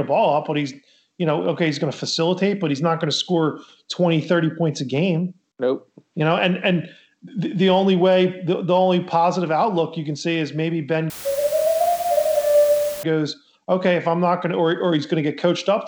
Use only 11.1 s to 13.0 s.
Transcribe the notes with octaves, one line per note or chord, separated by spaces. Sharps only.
C#5
D5
D#5
E5
F5
F5
D5
D#5
D5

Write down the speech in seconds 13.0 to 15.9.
goes, okay, if I'm not going to, or, or he's going to get coached up